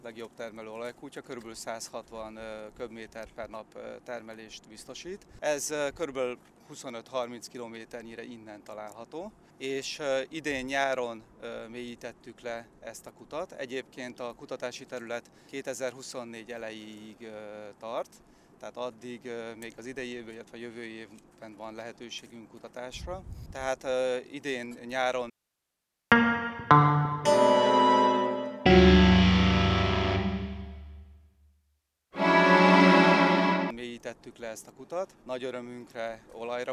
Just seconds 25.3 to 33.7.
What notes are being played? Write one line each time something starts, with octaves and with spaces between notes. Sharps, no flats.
A#3
D3
B2 G#3 A3 C4 D4 B5
D2 G2 F#3 E4 F4
F3 F#3 G#3 C#4 D4 E4